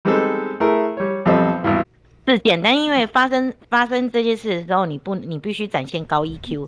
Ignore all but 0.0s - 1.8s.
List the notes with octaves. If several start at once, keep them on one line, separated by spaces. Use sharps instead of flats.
G3 G#3 B3 C4 D#4 A4
A3 E4 G#4 A#4
G3 C#5
B1 F2 G3 C4 A4 D#5
G#1 E2 G2 E3